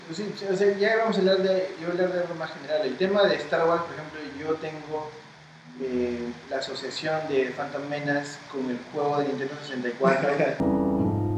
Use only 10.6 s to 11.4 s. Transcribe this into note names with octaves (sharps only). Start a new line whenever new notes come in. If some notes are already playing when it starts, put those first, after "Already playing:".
Already playing: F2 C#3 E3 G3 A#5
G#2 F3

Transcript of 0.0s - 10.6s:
Sí, sí, o sea, ya vamos a hablar de, yo voy a hablar de algo más general. El tema de Star Wars, por ejemplo, yo tengo eh, la asociación de Phantom Menace con el juego de Nintendo 64